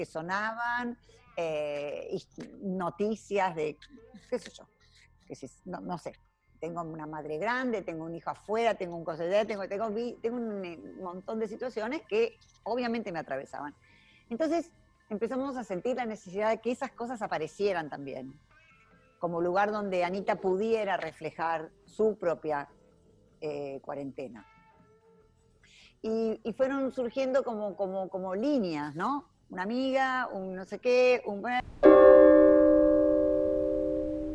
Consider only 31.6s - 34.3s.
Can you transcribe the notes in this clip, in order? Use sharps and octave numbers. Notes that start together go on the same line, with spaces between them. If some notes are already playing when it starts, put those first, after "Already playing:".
D#4 G4 C5 D5 D#5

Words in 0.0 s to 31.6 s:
sonaban, eh, noticias de, qué sé yo, no, sé, tengo una madre grande, tengo un hijo afuera, tengo un consejero, tengo, tengo, tengo un montón de situaciones que obviamente me atravesaban. Entonces empezamos a sentir la necesidad de que esas cosas aparecieran también, como lugar donde Anita pudiera reflejar su propia eh, cuarentena. Y, fueron surgiendo como, como, como líneas, ¿no? una amiga, un no sé qué,